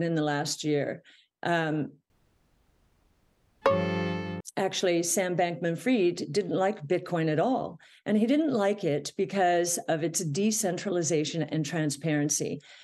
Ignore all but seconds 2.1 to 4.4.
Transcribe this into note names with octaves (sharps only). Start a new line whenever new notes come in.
G2 F3 A4 C#5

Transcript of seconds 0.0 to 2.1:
in the last year, um,